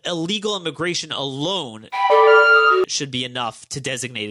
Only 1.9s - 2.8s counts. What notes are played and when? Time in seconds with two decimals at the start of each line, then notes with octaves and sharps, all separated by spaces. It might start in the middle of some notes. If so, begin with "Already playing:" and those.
1.92 G5 B5
2.10 A4 D5
2.27 F6
2.53 D#6
2.69 F#4